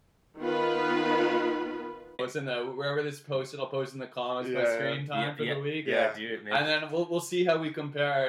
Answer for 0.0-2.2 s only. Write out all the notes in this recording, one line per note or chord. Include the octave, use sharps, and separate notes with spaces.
D#3 B3 F4 B4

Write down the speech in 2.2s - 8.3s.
post in the wherever this posted. I'll post in the comments my Yeah. screen time yeah, for yeah, the week. Yeah, Yeah. do it, man. And then we'll, we'll see how we compare.